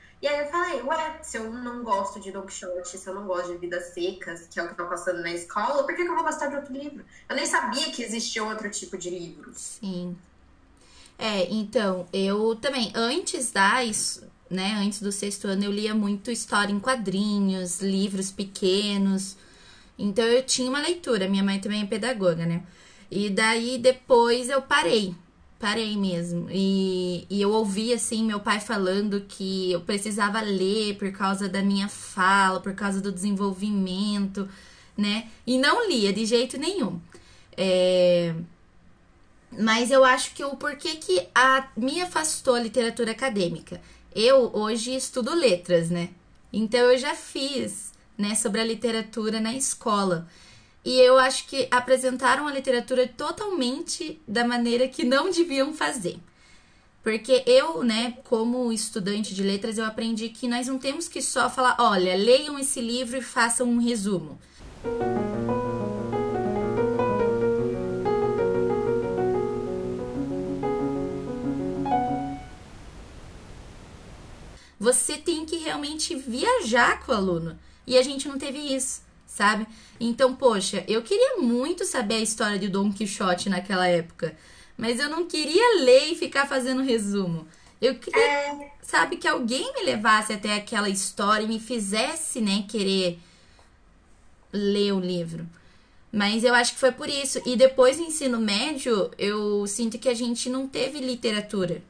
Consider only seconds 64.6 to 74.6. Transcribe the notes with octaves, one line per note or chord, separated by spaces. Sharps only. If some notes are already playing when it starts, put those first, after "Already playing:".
B3 A#4
A#2 F#4
G#3 G#4
A#2
B3 B4
A#2
G#3
A#2
B3 G#4
A#2
F#4
G#3
G#4
A#2
B3 A#4
A#2
B4
G#3
A#4
A#2
A#3 A#4
B2
F#3
B2
A#3 G#4
B2 G#4
F#3 A#4
B2 A#4
A#3 G#4
B2 A#4
F#3 A#4
B2 F#4
A#3 G#4
B2
F#3
B2
B3
C#3
F#3
C#3
B3 G#4
C#3
F#3
C#3
B3
C#3
F#3
C#3
G#5
B3 F#5
C#3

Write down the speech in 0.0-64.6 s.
E aí eu falei, ué, se eu não gosto de Don Quixote, se eu não gosto de Vidas Secas, que é o que tá passando na escola, por que, que eu vou gostar de outro livro? Eu nem sabia que existia outro tipo de livros. Sim. É, então, eu também, antes da, né, antes do sexto ano, eu lia muito história em quadrinhos, livros pequenos. Então eu tinha uma leitura, minha mãe também é pedagoga, né? E daí depois eu parei. Parei mesmo. E, e eu ouvi, assim, meu pai falando que eu precisava ler por causa da minha fala, por causa do desenvolvimento, né? E não lia de jeito nenhum. É... Mas eu acho que o porquê que a, me afastou a literatura acadêmica. Eu hoje estudo letras, né? Então eu já fiz, né, sobre a literatura na escola. E eu acho que apresentaram a literatura totalmente da maneira que não deviam fazer. Porque eu, né, como estudante de letras, eu aprendi que nós não temos que só falar, olha, leiam esse livro e façam um resumo.